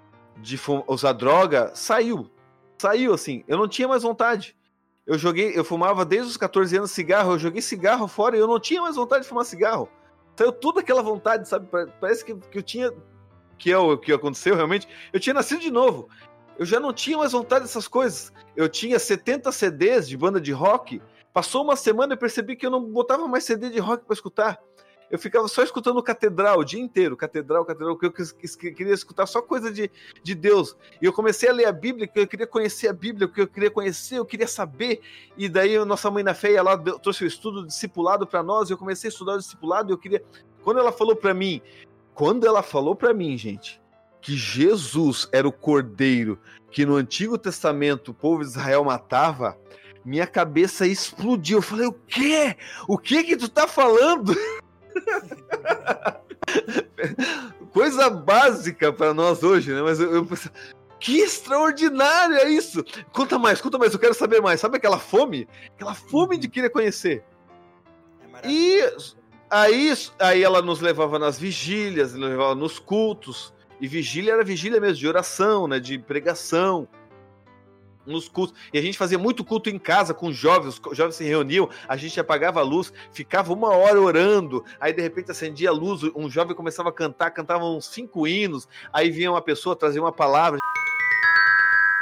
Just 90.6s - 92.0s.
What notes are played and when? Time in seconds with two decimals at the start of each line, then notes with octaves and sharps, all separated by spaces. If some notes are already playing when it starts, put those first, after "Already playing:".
Already playing: B5 D#6 G6
90.76 C#7
90.87 C#7
91.00 B6
91.11 A#6
91.23 B5 E6 G6 G#6
91.36 G6
91.47 G#6
91.59 G6
91.72 G#6